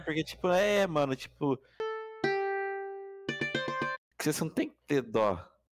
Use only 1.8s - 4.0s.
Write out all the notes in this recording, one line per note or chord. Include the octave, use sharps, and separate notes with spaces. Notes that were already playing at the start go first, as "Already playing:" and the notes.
Already playing: A4
G4
D5
D5
C5
C5
D5